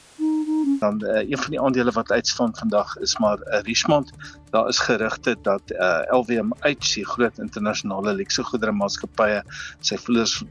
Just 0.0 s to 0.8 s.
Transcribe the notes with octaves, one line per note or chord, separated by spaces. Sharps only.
D#4
D#4
C#4